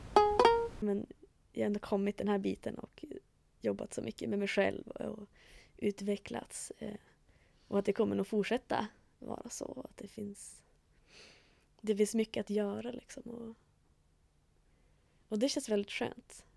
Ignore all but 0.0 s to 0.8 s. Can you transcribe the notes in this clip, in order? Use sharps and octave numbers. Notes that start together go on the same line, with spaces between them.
G#4
B4
A#4